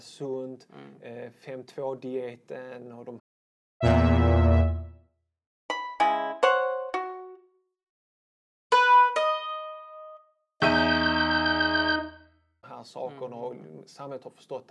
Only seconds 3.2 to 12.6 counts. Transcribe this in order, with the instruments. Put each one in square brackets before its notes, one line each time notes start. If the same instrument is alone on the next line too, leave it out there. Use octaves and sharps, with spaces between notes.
[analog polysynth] E2 A#2 E5
[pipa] B5
C#3 G#3 E4
C5 C#5 F#5
F#4
[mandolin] B4
D#5
[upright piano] E2 E5 D#7 [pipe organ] D#4 [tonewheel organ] G6